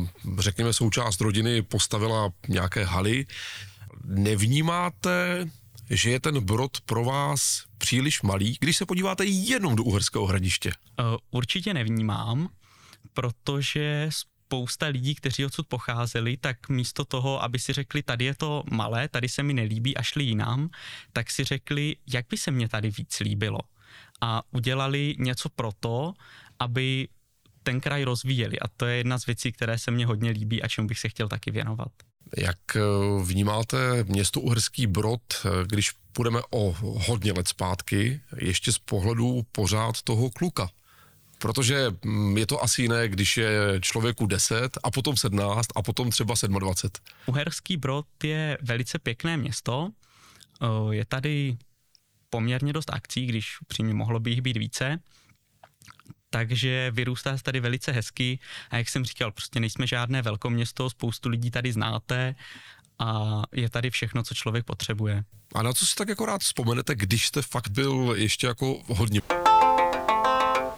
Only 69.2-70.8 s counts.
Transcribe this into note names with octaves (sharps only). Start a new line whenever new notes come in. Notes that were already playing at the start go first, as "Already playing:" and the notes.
F3
A4
C4
F3
C3
A3
C4
A3
C3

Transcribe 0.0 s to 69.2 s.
řekněme, součást rodiny postavila nějaké haly. Nevnímáte že je ten brod pro vás příliš malý, když se podíváte jenom do Uherského hradiště? Uh, určitě nevnímám, protože spousta lidí, kteří odsud pocházeli, tak místo toho, aby si řekli, tady je to malé, tady se mi nelíbí a šli jinam, tak si řekli, jak by se mě tady víc líbilo. A udělali něco pro to, aby ten kraj rozvíjeli. A to je jedna z věcí, které se mně hodně líbí a čemu bych se chtěl taky věnovat. Jak eh, vnímáte město Uherský Brod, eh, když půjdeme o hodně let zpátky, ještě z pohledu pořád toho kluka? Protože mm, je to asi jiné, když je člověku 10 a potom 17 a potom třeba 27. Uherský Brod je velice pěkné město. Eh, je tady poměrně dost akcí, když upřímně mohlo by jich být více takže vyrůstá se tady velice hezky a jak jsem říkal, prostě nejsme žádné velkoměsto, spoustu lidí tady znáte a je tady všechno, co člověk potřebuje. A na co si tak jako rád vzpomenete, když jste fakt byl ještě jako hodně